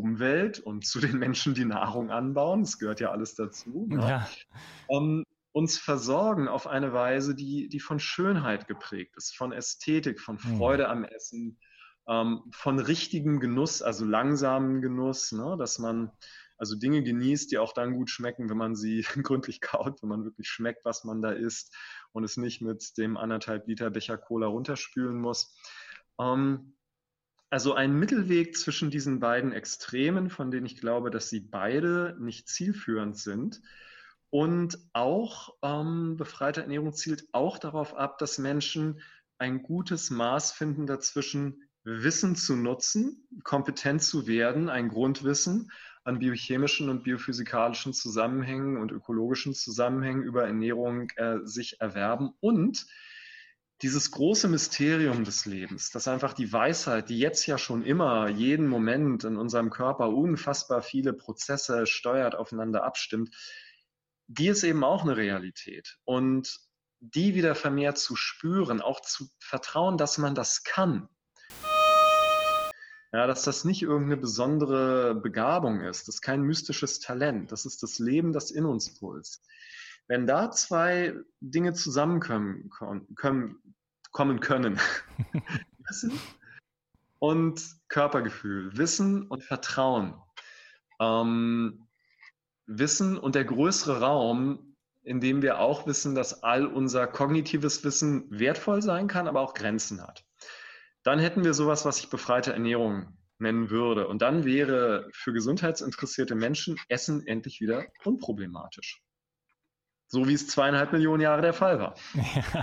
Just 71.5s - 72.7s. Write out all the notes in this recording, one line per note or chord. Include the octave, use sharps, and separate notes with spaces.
D#5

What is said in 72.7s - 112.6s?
Ja, dass das nicht irgendeine besondere Begabung ist, das ist kein mystisches Talent, das ist das Leben, das in uns pulst. Wenn da zwei Dinge zusammenkommen können, kommen können, Wissen und Körpergefühl, Wissen und Vertrauen, ähm, Wissen und der größere Raum, in dem wir auch wissen, dass all unser kognitives Wissen wertvoll sein kann, aber auch Grenzen hat. Dann hätten wir sowas, was ich befreite Ernährung nennen würde. Und dann wäre für gesundheitsinteressierte Menschen Essen endlich wieder unproblematisch. So wie es zweieinhalb Millionen Jahre der Fall war.